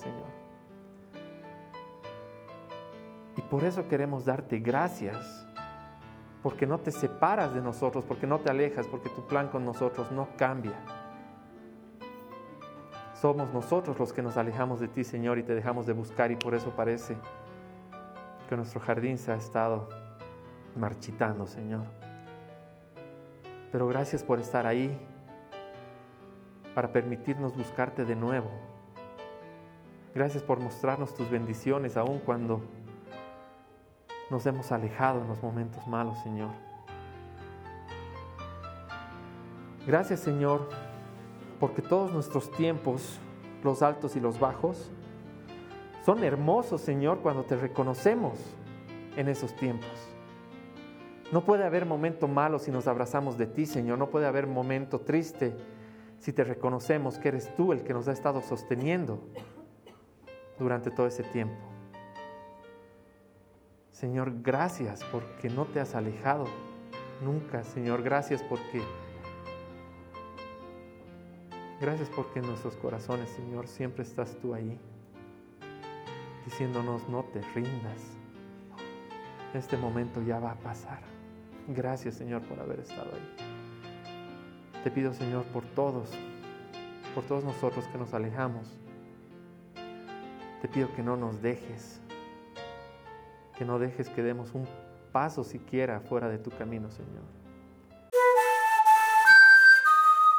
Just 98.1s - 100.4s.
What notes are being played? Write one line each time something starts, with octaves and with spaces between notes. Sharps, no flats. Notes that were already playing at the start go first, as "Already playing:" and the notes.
B4
A5
A5
G6
D#6